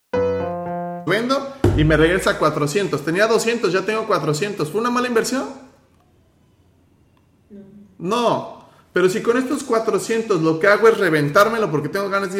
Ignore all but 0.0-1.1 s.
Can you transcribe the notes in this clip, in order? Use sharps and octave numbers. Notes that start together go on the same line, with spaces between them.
F#2 B4
F3
F3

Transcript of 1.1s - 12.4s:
vendo y me regresa a 400. Tenía 200, ya tengo 400. ¿Fue una mala inversión? No, pero si con estos 400 lo que hago es reventármelo porque tengo ganas de